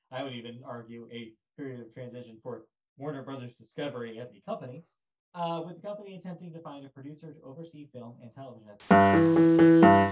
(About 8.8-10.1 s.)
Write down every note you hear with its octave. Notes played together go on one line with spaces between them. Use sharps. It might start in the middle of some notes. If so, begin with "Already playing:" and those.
G2
E3
E3
E3
G2